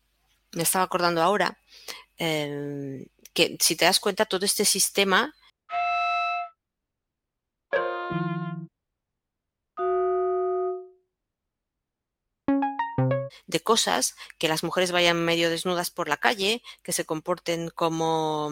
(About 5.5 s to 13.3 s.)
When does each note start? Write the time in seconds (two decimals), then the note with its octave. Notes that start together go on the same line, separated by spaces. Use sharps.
5.71 F5 E6
7.73 F4 A#4 C5 C#5 D#5 D#6
8.10 D#3 F3 E4
9.77 F#4 F5 D#6
12.48 C#4
12.62 G#5
12.79 A#5
12.98 C3
13.11 C#5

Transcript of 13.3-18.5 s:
de cosas, que las mujeres vayan medio desnudas por la calle, que se comporten como